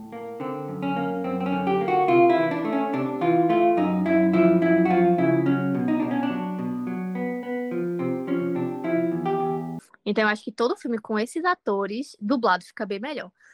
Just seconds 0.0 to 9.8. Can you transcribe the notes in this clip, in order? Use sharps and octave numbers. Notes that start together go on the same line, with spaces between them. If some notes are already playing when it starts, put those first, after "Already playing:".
Already playing: A2
A#3
D3 C4
F#2
C#4
A#3
F#2 C4
C4
C#4
D3
G4
A#3
F#4
C3 F4
E4
E3
D4
A3
C#4
C3 D4
E3 F4
A3 F4
F#2 D#4
F#2 E4
F3 E4
F#2 E4
F#4
F3 F4
C#3 E4
F#3 C#4
B2
D#4
B2 D4
C#4
D4
F#3
B2
F#3
B3
B3
F3
C3 C4
F3 C#4
C3 D4
F3 E4
E2
G4
E2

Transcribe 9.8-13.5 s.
Então, eu acho que todo filme com esses atores dublados fica bem melhor.